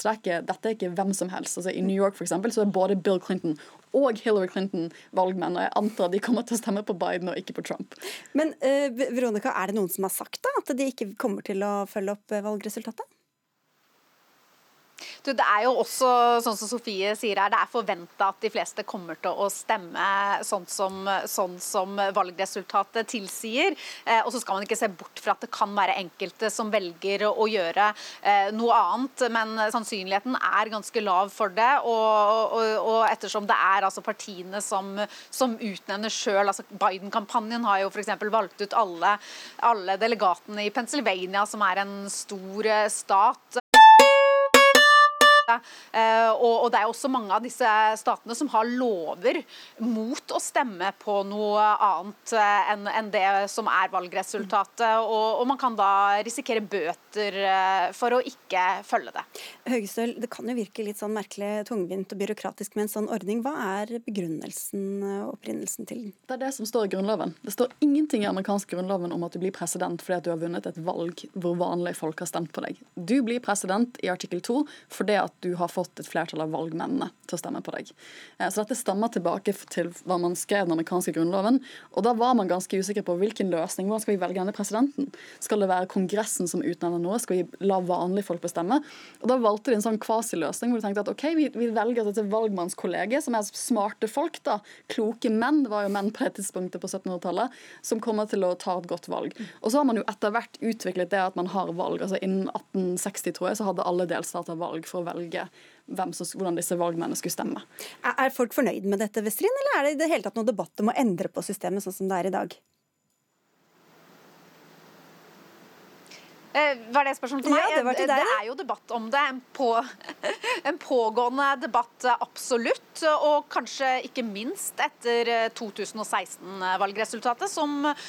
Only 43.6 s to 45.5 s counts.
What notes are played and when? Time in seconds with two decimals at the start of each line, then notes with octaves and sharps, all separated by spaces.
43.74 A5
43.99 C#5
44.54 C#5
44.75 D5
45.21 D5